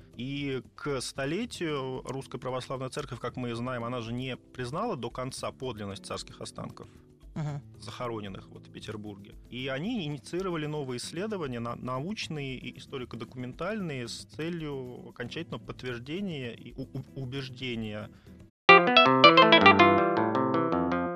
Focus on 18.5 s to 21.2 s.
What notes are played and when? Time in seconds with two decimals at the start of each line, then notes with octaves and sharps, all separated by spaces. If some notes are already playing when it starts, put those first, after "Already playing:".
18.69 F3 G4
18.87 B3
18.97 E5
19.06 C3
19.24 E3 D5
19.37 C5
19.42 A3
19.52 E4
19.61 G2 G4
19.79 E3 F4
19.98 G3
20.17 A2
20.35 C3
20.54 E3
20.72 F2
20.92 F3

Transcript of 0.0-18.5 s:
И к столетию Русская Православная Церковь, как мы знаем, она же не признала до конца подлинность царских останков uh-huh. захороненных вот в Петербурге. И они инициировали новые исследования, научные и историко-документальные, с целью окончательного подтверждения и убеждения